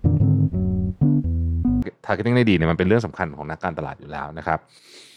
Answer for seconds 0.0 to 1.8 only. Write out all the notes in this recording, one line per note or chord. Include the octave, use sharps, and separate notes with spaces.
F2 A#2 D3 D#3
G#2 D3 D#3 C4
D1 F#2 F#3
D3 B3 D4
E2
G1 B3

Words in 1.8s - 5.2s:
targeting ได้ดีเนี่ยมันเป็นเรื่องสำคัญของนักการตลาดอยู่แล้วนะครับ